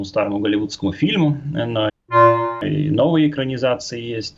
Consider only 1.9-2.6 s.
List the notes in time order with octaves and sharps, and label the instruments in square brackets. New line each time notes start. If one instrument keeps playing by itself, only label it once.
[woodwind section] A#2 F4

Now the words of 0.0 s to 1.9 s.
старому голливудскому фильму, но